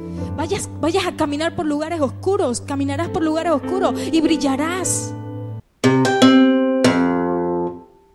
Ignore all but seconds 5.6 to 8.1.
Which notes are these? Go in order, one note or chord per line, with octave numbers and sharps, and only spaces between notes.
C3
G5
C4
F2